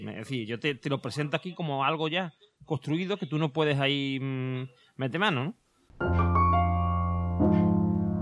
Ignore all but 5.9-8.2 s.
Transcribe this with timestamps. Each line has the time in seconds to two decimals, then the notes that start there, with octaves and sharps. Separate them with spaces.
6.01 F2 F3 F6
6.19 D6
6.35 C#6
6.53 F5
7.40 G#2 F3